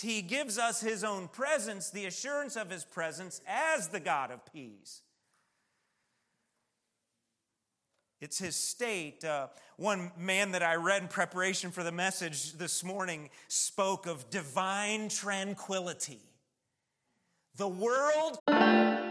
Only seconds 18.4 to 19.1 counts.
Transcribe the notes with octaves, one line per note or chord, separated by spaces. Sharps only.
A3 D4 F4 G4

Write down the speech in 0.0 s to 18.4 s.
He gives us His own presence, the assurance of His presence as the God of peace. It's his state. Uh, one man that I read in preparation for the message this morning spoke of divine tranquility. The world